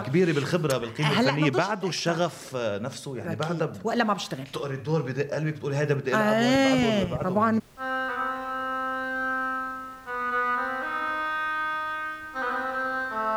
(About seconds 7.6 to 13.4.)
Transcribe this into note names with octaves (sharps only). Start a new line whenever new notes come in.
C4
B3
C4
B3
B3
C4
D#4
C4
B3
C4
C4
A3